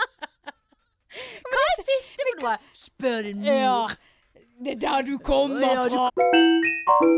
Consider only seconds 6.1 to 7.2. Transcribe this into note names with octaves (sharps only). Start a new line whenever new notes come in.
F#4 B4 F5 C#7
E4 F#5 G6 C#7 E7 F#7
A#6 D#7 E7
D5 F#5 A#5 C6 C#6
D4 E4 B4 D7